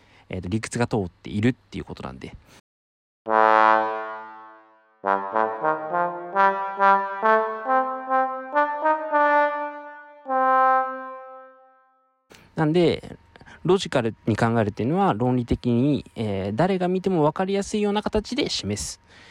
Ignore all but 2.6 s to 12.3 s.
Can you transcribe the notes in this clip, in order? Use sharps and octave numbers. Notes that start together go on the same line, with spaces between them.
A2
G2
A2
D#3
F3
G3
G3
A3
C4
C4
D4
D#4
D4
C4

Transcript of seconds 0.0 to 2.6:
えっ、と、理屈が通っているっていうことなんで。